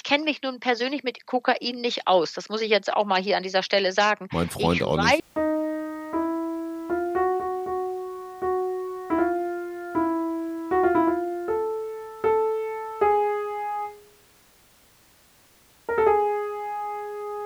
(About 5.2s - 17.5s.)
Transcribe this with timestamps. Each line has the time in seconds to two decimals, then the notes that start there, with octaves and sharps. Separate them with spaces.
5.36 D#4
6.13 E4
6.90 F4
7.15 F#4
7.40 F#4
7.66 F#4
8.42 F#4
9.10 E4
9.18 F4
9.95 E4
10.71 F#4
10.83 F4
10.95 E4
11.07 F4
11.48 A4
12.24 A4
13.01 G#4
15.89 A#4
15.98 A4
16.06 G#4